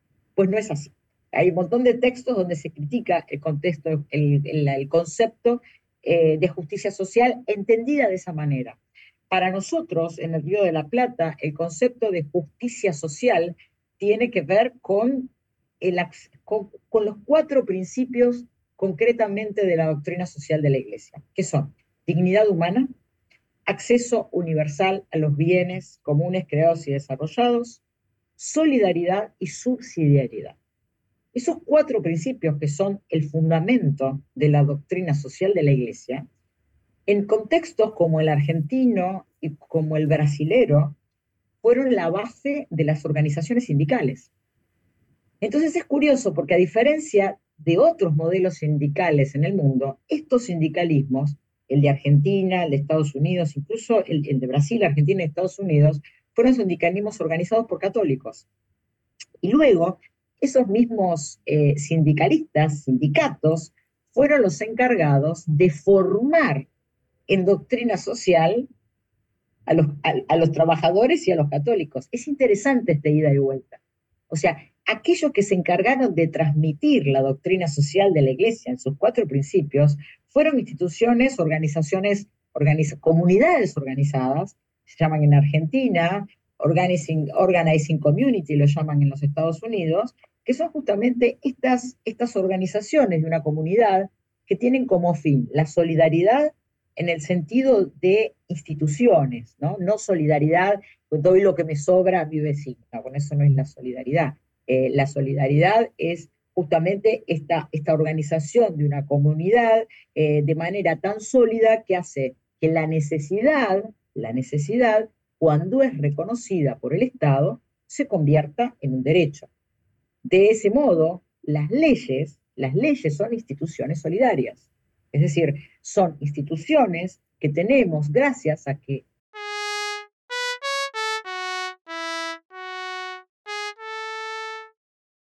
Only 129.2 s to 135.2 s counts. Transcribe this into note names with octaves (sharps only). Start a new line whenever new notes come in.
G#4
B4
C#5
A4
F#4
E4
F#4
G#4
A4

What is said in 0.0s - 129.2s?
Pues no es así. Hay un montón de textos donde se critica el contexto, el, concepto eh, de justicia social entendida de esa manera. Para nosotros, en el Río de la Plata, el concepto de justicia social tiene que ver con, con los cuatro principios concretamente de la doctrina social de la Iglesia, que son dignidad humana, acceso universal a los bienes comunes creados y desarrollados, solidaridad y subsidiariedad. Esos cuatro principios que son el fundamento de la doctrina social de la Iglesia, en contextos como el argentino y como el brasilero, fueron la base de las organizaciones sindicales. Entonces es curioso porque a diferencia de otros modelos sindicales en el mundo, estos sindicalismos el de Argentina, el de Estados Unidos, incluso el, de Brasil, Argentina y Estados Unidos, fueron sindicalismos organizados por católicos. Y luego, esos mismos eh, sindicalistas, sindicatos, fueron los encargados de formar en doctrina social a los, trabajadores y a los católicos. Es interesante esta ida y vuelta. O sea, aquellos que se encargaron de transmitir la doctrina social de la Iglesia en sus cuatro principios fueron instituciones, organizaciones, comunidades organizadas, se llaman en Argentina, organizing, organizing Community lo llaman en los Estados Unidos, que son justamente estas, estas organizaciones de una comunidad que tienen como fin la solidaridad en el sentido de instituciones, ¿no? No solidaridad, pues doy lo que me sobra a mi vecino, con eso no es la solidaridad. Eh, la solidaridad es justamente esta, esta organización de una comunidad eh, de manera tan sólida que hace que la necesidad, la necesidad, cuando es reconocida por el Estado, se convierta en un derecho. De ese modo, las leyes, las leyes son instituciones solidarias. Es decir, son instituciones que tenemos gracias a que